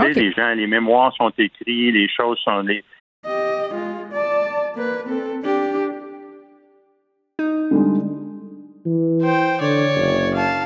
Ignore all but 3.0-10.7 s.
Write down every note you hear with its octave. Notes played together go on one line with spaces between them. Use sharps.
G4 D#5
G#3 F4
D5 A5
A#3 B4
C4 A4
D4 G4
D#4
D3 G3 G#3
E3
C5 G5
D3 C#5 D5
F#1
F5 A5